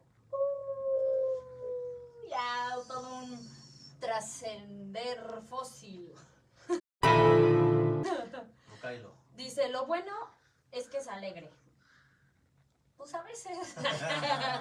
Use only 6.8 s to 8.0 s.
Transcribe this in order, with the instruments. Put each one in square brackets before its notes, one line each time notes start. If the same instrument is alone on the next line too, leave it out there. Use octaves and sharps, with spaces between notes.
[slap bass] A#2 D#3 [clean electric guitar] D3 E5 G#5 [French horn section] F3 [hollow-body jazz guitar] A4 B5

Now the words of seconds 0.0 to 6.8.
Uh, ya todo un trascender fósil.